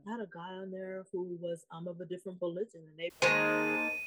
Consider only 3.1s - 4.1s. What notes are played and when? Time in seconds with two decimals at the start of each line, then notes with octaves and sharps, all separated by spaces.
3.22 D#3 G#3 A#3 D#4 C5 A5 D#7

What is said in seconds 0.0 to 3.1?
I had a guy on there who was um, of a different religion and they